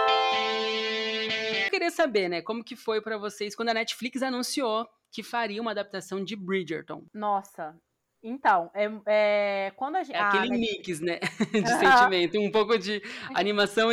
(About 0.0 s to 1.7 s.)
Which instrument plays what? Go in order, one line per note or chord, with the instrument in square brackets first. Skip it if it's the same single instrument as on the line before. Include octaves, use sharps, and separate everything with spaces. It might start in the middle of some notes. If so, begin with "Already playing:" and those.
Already playing: [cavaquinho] A4 C5 E5 G5
[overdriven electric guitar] F4
A3
A3
G3